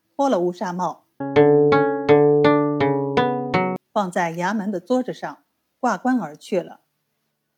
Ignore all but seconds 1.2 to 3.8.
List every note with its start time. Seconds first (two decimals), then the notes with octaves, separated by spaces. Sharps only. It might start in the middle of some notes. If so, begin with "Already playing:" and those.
Already playing: C#3 C#4
1.36 D3
1.72 C#4
2.09 D3
2.44 D4
2.80 C#3
3.17 B3
3.54 F#3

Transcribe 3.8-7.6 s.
放在衙门的桌子上，挂冠而去了。